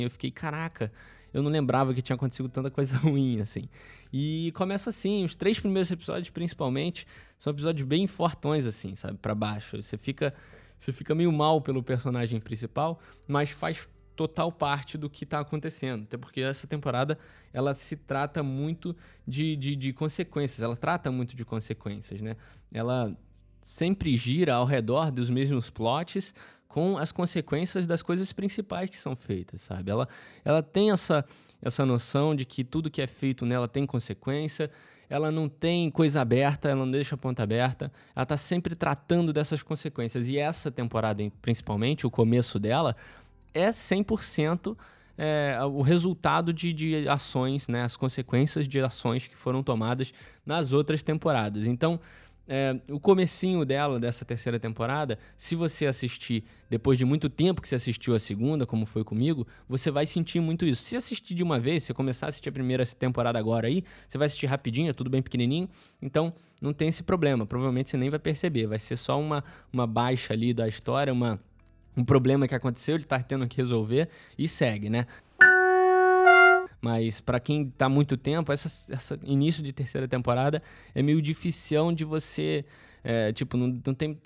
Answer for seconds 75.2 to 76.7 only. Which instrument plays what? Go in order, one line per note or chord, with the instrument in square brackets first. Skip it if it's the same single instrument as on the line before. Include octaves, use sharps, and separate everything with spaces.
[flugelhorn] F#4 [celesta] F#6 A6
[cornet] F5